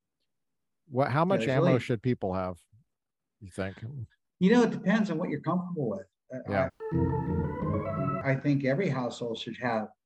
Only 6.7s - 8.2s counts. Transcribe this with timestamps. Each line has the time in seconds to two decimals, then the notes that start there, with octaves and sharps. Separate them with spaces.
6.80 A4
6.91 F2 C3 E3 A#4
7.09 A4
7.26 F2 D3 F#3 A3 A#4
7.44 B4
7.61 G2 D#3 G#3 C5
7.73 C#5
7.85 E5
7.97 C#3 F#3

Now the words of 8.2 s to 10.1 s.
I, I, think every household should have